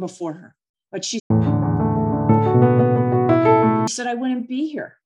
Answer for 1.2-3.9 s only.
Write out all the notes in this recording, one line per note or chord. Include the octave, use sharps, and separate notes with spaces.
E2 A2
D3
E2
A3
A3
D3
A2 A4
F#4
B2
B3
B3
B3
F#4
E4
A4
A3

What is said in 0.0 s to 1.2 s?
before her. But she